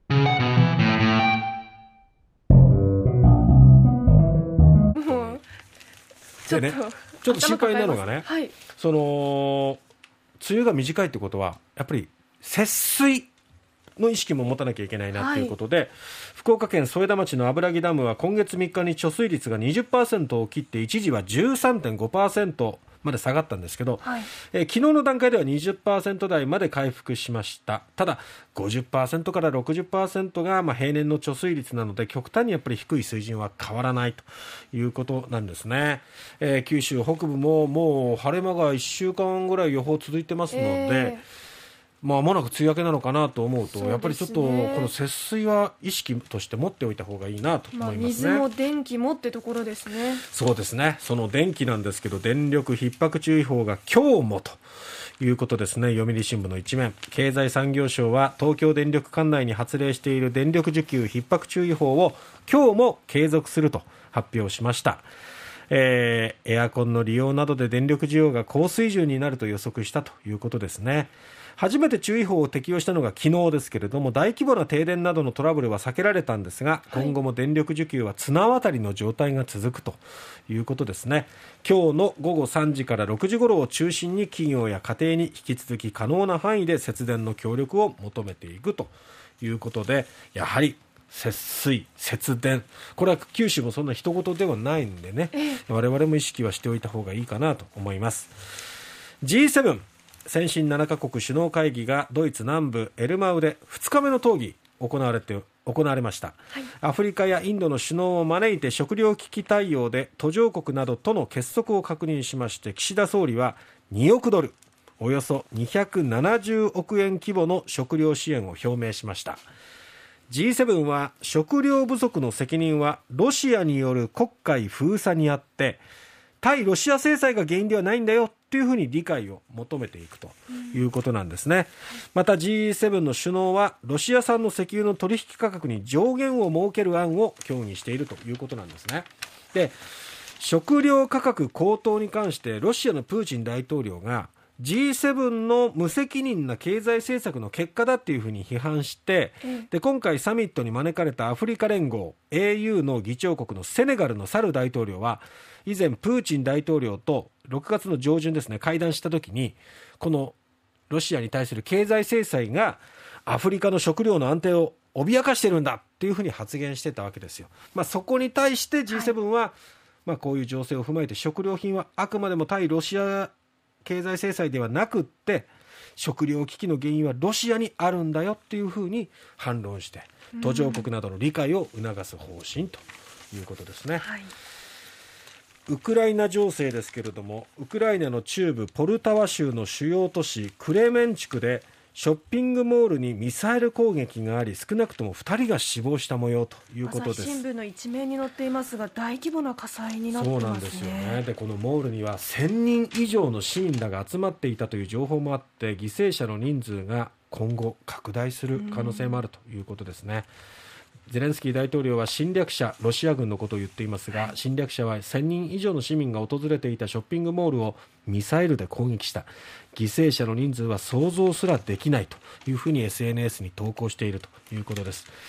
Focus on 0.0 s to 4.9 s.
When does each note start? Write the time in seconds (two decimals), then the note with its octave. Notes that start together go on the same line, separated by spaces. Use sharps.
0.10 C#3
0.26 F#5
0.40 B2
0.58 E3
0.79 A2
0.99 A2
1.19 G5
2.50 F1
2.70 G2
3.05 B2
3.23 A#1
3.48 C2
3.85 B3
4.07 G#1
4.19 E3
4.35 E3
4.58 D#2
4.75 G#3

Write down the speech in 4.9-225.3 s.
もうちょっと、ね、ちょっと心配なのがね、はい、その梅雨が短いってことは、やっぱり節水の意識も持たなきゃいけないなということで、はい、福岡県添田町の油木ダムは今月3日に貯水率が20%を切って一時は13.5%まで下がったんですけど、はい、えー、昨日の段階では20%台まで回復しました。ただ 50%から60%がまあ平年の貯水率なので極端にやっぱり低い水準は変わらないと いうことなんですね、えー、九州北部ももう晴れ間が1週間ぐらい予報続いてますので、えー まあ、間もなく梅雨明けなのかなと思うと、ね、やっぱりちょっとこの節水は意識として持っておいた方がいいなと思いますね、まあ、水も電気もってところですね。そうですね。その電気なんですけど電力逼迫注意報が今日もということですね。読売新聞の一面。経済産業省は東京電力管内に発令している電力需給逼迫注意報を今日も継続すると発表しました。えー、エアコンの利用などで電力需要が高水準になると予測したということですね。初めて注意報を適用したのが昨日ですけれども大規模な停電などのトラブルは避けられたんですが、今後も電力需給は綱渡りの状態が続くということですね。今日の午後3時から6時頃を中心に企業や家庭に引き続き可能な範囲で節電の協力を求めていくと いうことでやはり節水、節電、これは九州もそんな一言ではないんでね、我々も意識はしておいた方がいいかなと思います。G7 先進7カ国首脳会議がドイツ南部エルマウで2日目の討議行われて行われました、はい、アフリカやインドの首脳を招いて食糧危機対応で途上国などとの結束を確認しまして岸田総理は 2億ドル およそ270億円規模の食糧支援を表明しました。G7 は食料不足の責任はロシアによる黒海封鎖にあって 対ロシア制裁が原因ではないんだよというふうに理解を求めていくということなんですね。また G7 の首脳はロシア産の石油の取引価格に上限を設ける案を協議しているということなんですね。で、食料価格高騰に関してロシアのプーチン大統領が G7 の無責任な経済政策の結果だっていうふうに批判して、で今回サミットに招かれたアフリカ連合 AU の議長国のセネガルのサル大統領は 以前プーチン大統領と6月の上旬ですね会談した時に このロシアに対する経済制裁がアフリカの食料の安定を脅かしてるんだっていうふうに発言してたわけですよ。まあ、そこに対して G7 は、はい、まあ、こういう情勢を踏まえて食料品はあくまでも対ロシア経済制裁ではなくって食糧危機の原因はロシアにあるんだよっていうふうに反論して途上国などの理解を促す方針ということですね。はいウクライナ情勢ですけれどもウクライナの中部ポルタワ州の主要都市クレメンチュクで ショッピングモールにミサイル攻撃があり少なくとも2人が死亡した模様ということです。新聞の一面に載っていますが大規模な火災になってます、ね、そうなんですよね。でこのモールには1000人以上の市民らが集まっていたという情報もあって犠牲者の人数が今後拡大する可能性もあるということですね。ゼレンスキー大統領は侵略者、ロシア軍のことを言っていますが、侵略者は1000人以上の市民が訪れていたショッピングモールを ミサイルで攻撃した。犠牲者の人数は想像すらできないと いうふうに SNS に投稿しているということです。